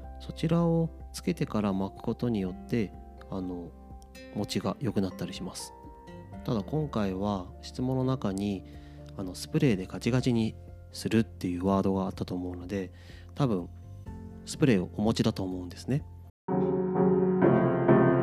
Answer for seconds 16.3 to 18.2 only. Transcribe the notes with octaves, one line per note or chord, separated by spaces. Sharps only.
D#2 C#3 F#3
D#2 C#3 F#3
C#2 C3 F3 A3
C#2 C3 F3 A3